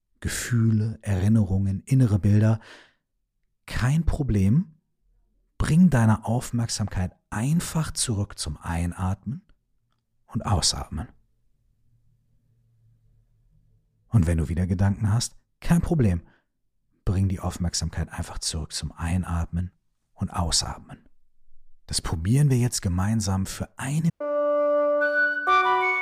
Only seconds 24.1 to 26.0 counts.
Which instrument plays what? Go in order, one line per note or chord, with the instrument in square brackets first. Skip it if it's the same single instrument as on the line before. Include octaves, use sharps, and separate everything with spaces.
[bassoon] D4
[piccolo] F#6
[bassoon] F#4 [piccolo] D6
[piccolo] B5
C#7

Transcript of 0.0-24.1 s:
Gefühle, Erinnerungen, innere Bilder, kein Problem, Bring deine Aufmerksamkeit einfach zurück zum Einatmen und Ausatmen. Und wenn du wieder Gedanken hast, kein Problem. bring die Aufmerksamkeit einfach zurück zum Einatmen und Ausatmen. Das probieren wir jetzt gemeinsam für eine